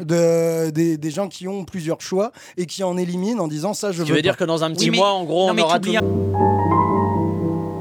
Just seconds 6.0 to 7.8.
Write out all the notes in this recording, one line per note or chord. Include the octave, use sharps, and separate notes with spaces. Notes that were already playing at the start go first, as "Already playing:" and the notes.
Already playing: G2 E3
G2
G#5
G2 A5
A#5
E3
C6
B5
G2
A#5
E3
E3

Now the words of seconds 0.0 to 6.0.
de, des, des gens qui ont plusieurs choix et qui en éliminent en disant ça, je Tu veux veux dire pas. que dans un petit Oui, mais- mois, en gros, Non, on aura tout le un